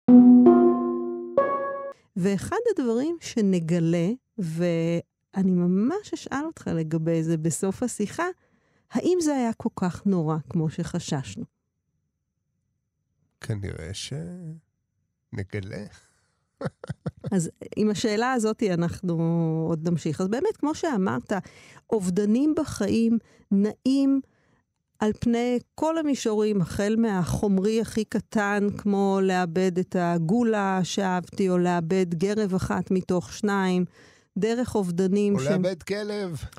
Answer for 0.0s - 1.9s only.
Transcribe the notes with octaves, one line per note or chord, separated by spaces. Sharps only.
B3
F4
C#5